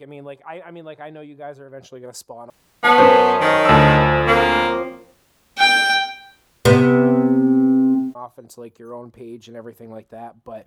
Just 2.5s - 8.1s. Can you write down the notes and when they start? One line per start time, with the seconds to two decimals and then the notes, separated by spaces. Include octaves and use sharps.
2.84 B3 C#5 E5 A5
2.98 F#2 C#4 B4 C5
3.40 D#3
3.65 D2 F3 E6
4.27 A#3 C4
5.58 G5
6.65 C3 B3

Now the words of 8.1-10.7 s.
off into like your own page and everything like that. But